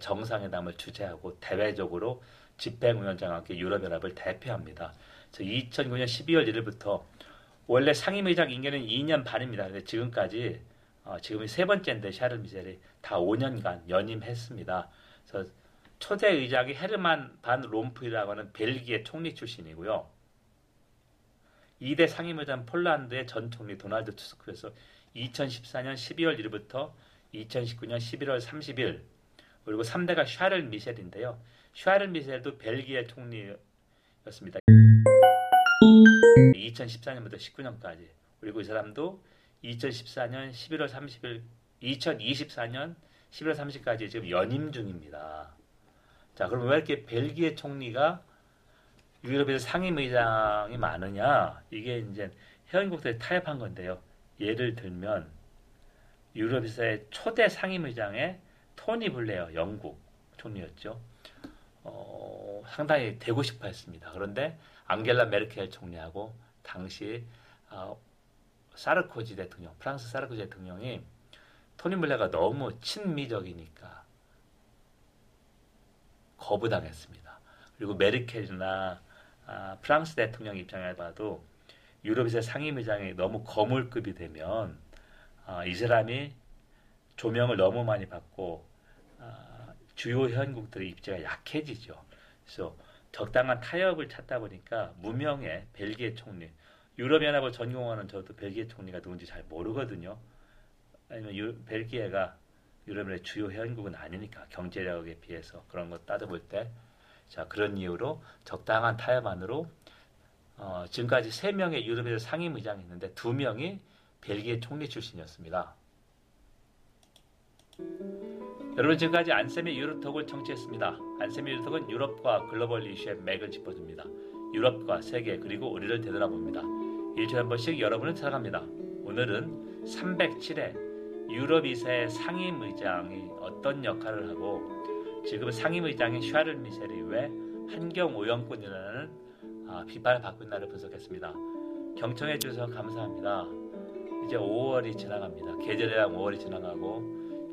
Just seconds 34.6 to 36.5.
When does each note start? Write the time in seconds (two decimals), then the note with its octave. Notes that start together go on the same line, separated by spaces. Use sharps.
34.68 A2
35.06 C5
35.23 F#5
35.52 F#5
35.66 F6
35.82 A3
36.06 G6
36.23 A#4
36.36 C3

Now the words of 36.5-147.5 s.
2014년부터 19년까지. 그리고 이 사람도 2014년 11월 30일, 2024년 11월 30일까지 지금 연임 중입니다. 자, 그럼 왜 이렇게 벨기에 총리가 유럽에서 상임의장이 많으냐? 이게 이제 회원국들이 타협한 건데요. 예를 들면 유럽에서의 초대 상임의장에 토니 블레어 영국 총리였죠. 어, 상당히 되고 싶어 했습니다. 그런데 앙겔라 메르켈 총리하고 당시 어, 사르코지 대통령, 프랑스 사르코지 대통령이 토니 블레가 너무 친미적이니까 거부당했습니다. 그리고 메르켈이나 아, 프랑스 대통령 입장에 봐도 유럽에서 상임의장이 너무 거물급이 되면 아, 이 사람이 조명을 너무 많이 받고 아, 주요 회원국들의 입지가 약해지죠. 그래서 적당한 타협을 찾다 보니까 무명의 벨기에 총리, 유럽연합을 전공하는 저도 벨기에 총리가 누군지 잘 모르거든요. 아니면 유, 벨기에가 유럽의 주요 회원국은 아니니까 경제력에 비해서 그런 거 따져볼 때, 자 그런 이유로 적당한 타협안으로 어, 지금까지 세 명의 유럽에서 상임 의장이 있는데 두 명이 벨기에 총리 출신이었습니다. 여러분 지금까지 안쌤의 유로톡을 청취했습니다. 안쌤의 유로톡은 유럽과 글로벌 이슈의 맥을 짚어줍니다. 유럽과 세계 그리고 우리를 되돌아봅니다. 일주일에 한 번씩 여러분을 찾아갑니다. 오늘은 307회 유럽 이사의 상임의장이 어떤 역할을 하고 지금 상임의장인 샤를 미셸이 왜 환경 오염꾼이라는 아, 비판을 받고 있나를 분석했습니다. 경청해 주셔서 감사합니다. 이제 5월이 지나갑니다. 계절이랑 5월이 지나가고